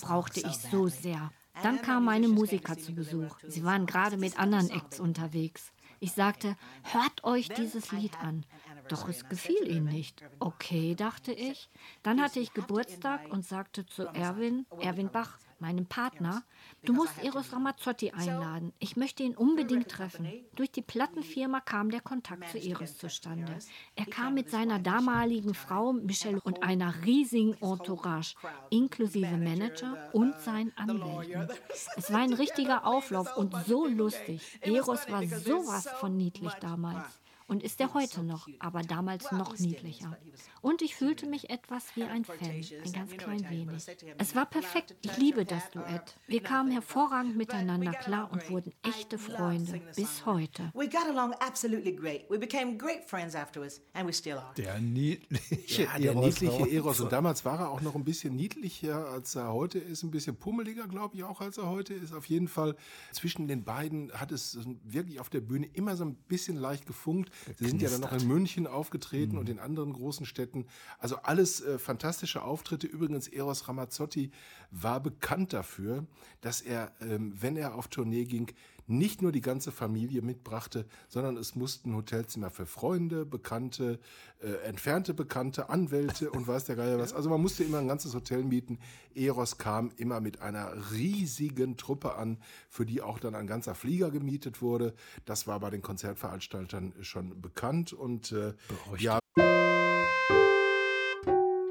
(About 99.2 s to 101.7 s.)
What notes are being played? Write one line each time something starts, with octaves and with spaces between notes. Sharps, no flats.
F3 C5 C#5 D#5
G4 A4
F#4 G5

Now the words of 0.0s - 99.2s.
brauchte ich so sehr. Dann kamen meine Musiker zu Besuch. Sie waren gerade mit anderen Acts unterwegs. Ich sagte, hört euch dieses Lied an. Doch es gefiel ihnen nicht. Okay, dachte ich. Dann hatte ich Geburtstag und sagte zu Erwin, Erwin Bach, meinem Partner, du musst Eros Ramazzotti einladen. Ich möchte ihn unbedingt treffen. Durch die Plattenfirma kam der Kontakt zu Eros zustande. Er kam mit seiner damaligen Frau Michelle und einer riesigen Entourage, inklusive Manager und seinen Anwälten. Es war ein richtiger Auflauf und so lustig. Eros war sowas von niedlich damals. Und ist er heute noch, aber damals noch niedlicher. Und ich fühlte mich etwas wie ein Fan, ein ganz klein wenig. Es war perfekt. Ich liebe das Duett. Wir kamen hervorragend miteinander klar und wurden echte Freunde bis heute. We got along absolutely great. We became great friends afterwards, and we still are. Der niedliche Ja, der Eros niedliche Eros. Und damals war er auch noch ein bisschen niedlicher, als er heute ist. Ein bisschen pummeliger, glaube ich, auch als er heute ist. Auf jeden Fall zwischen den beiden hat es wirklich auf der Bühne immer so ein bisschen leicht gefunkt. Sie sind ja dann noch in München aufgetreten Mhm. und in anderen großen Städten. Also alles äh, fantastische Auftritte. Übrigens, Eros Ramazzotti war bekannt dafür, dass er, ähm, wenn er auf Tournee ging, nicht nur die ganze Familie mitbrachte, sondern es mussten Hotelzimmer für Freunde, Bekannte, äh, entfernte Bekannte, Anwälte und weiß der Geier was. Also man musste immer ein ganzes Hotel mieten. Eros kam immer mit einer riesigen Truppe an, für die auch dann ein ganzer Flieger gemietet wurde. Das war bei den Konzertveranstaltern schon bekannt und äh, ja,